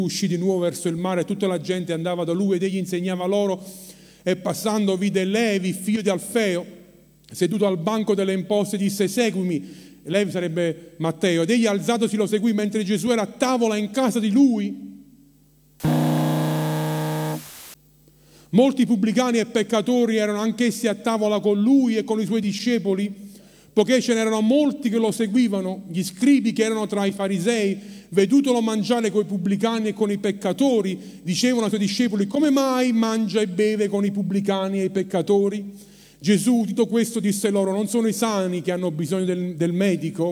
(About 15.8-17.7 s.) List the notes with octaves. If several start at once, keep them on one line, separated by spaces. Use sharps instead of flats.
D#3 B3